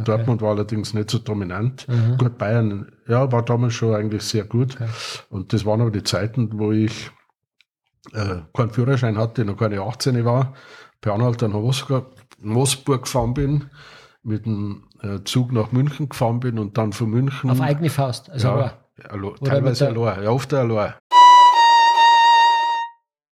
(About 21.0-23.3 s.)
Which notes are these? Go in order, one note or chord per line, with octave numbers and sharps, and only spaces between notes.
B5
A#5
A#5